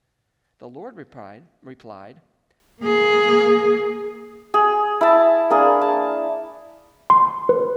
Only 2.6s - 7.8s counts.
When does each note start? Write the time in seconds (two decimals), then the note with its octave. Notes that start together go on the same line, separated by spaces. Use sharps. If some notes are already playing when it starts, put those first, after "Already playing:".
2.81 A#3 G#4
4.54 G#4
5.01 E4 A5
5.50 A#3 D4 G#4
5.81 A5
7.10 C6
7.49 B4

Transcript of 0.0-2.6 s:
The Lord replied, replied,